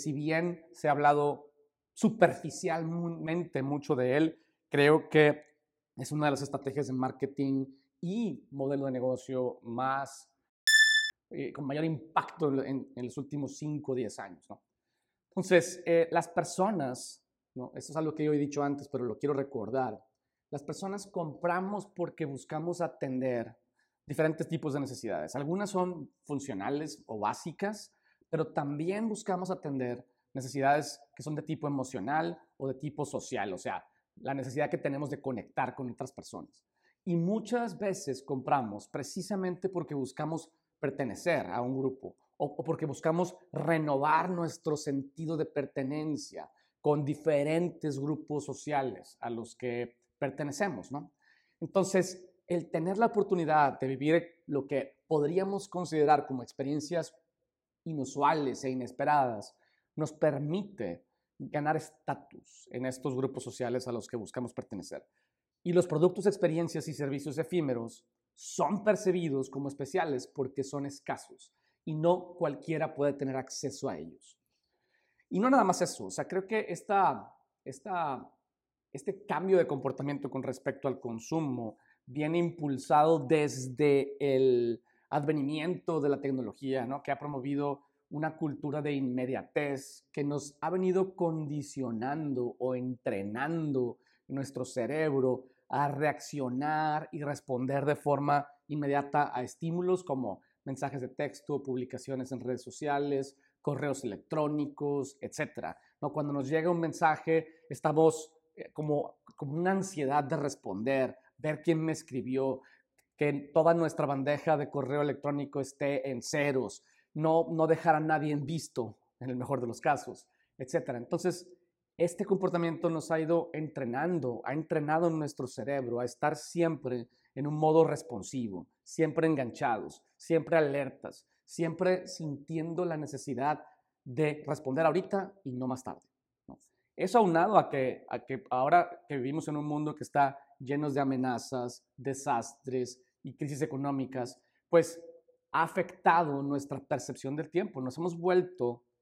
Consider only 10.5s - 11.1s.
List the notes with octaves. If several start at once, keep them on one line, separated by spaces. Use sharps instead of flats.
A6